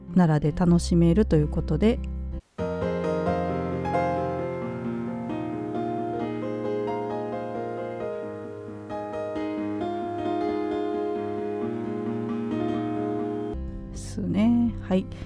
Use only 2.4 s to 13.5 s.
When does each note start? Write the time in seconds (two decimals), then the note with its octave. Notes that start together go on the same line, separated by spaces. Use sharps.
2.58 F2 A#4 D#5
2.81 F2 G#4 C5
3.04 D#3 A#4 D#5
3.26 F2 C5 F5
3.49 C3
3.72 C3
3.85 G#5
3.93 D#3 C5 F5
4.17 C3
4.39 F3
4.62 A#2
4.85 A#2
5.07 F3
5.29 A#2 D#4
5.52 G#3
5.75 A#2 F4
5.98 A#2
6.13 A#4
6.19 A#2 D#4 G#4
6.42 G#3 G#4 C5
6.64 G#3 G#4 C5
6.87 G#3 F5 A#5
7.10 A#2 D#5 G#5
7.32 G#3 C5 F5
7.54 A#2 F4 A#4
7.77 G#3 G#4 C5
8.00 G#3 A#4 D#5
8.23 G#2
8.45 G#2
8.68 G#2
8.90 G#2 D#5 G#5
9.13 G#2 A#4 D#5
9.35 G#3 D#4 G#4
9.57 G#2 D#4
9.80 G#2 F4
10.02 G#2
10.18 D#4
10.25 G#2 F4
10.41 G#4
10.49 G#3 F4
10.71 G#3 F4
10.94 G#3
11.15 G#2
11.38 G#2
11.61 A#2
11.84 G#3
12.06 A#2
12.29 A#2
12.51 A#2 D#4
12.60 F4
12.68 D#4
12.74 A#2
12.96 G#3
13.19 A#2